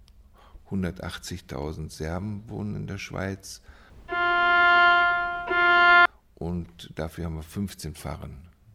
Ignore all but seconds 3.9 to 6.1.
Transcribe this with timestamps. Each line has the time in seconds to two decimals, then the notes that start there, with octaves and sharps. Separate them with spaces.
4.12 F4
5.50 F4